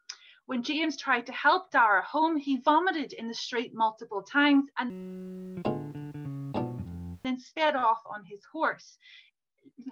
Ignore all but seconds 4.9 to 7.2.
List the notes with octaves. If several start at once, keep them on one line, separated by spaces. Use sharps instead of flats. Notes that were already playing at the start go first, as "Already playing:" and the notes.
Already playing: F#3
F3
A2 D3 G#3 B3 F4
D3
D3
C#3
G#2 B2 F3 B3 D4
F#2
F2